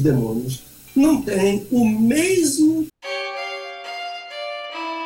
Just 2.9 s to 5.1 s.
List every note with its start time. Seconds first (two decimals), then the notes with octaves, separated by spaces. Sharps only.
3.02 G4 C#5
3.35 F5
3.84 F5
4.30 D5
4.71 E4